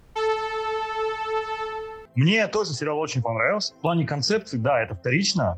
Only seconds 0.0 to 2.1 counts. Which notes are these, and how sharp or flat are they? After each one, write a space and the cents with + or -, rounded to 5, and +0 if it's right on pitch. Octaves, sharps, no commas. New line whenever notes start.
A4 -5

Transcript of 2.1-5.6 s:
Мне тоже сериал очень понравился. В плане концепции, да, это вторично.